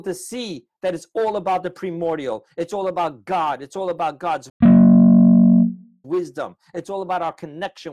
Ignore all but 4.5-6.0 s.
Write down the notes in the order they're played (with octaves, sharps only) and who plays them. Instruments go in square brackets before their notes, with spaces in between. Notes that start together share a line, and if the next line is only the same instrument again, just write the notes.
[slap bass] F#3 A#3